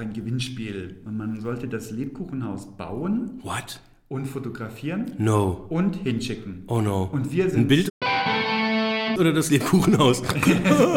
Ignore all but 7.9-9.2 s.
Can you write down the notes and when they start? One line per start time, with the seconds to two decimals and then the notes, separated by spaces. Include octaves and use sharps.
8.02 B4 G5
8.26 A3 A4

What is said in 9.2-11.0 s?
oder das Lebkuchenhaus?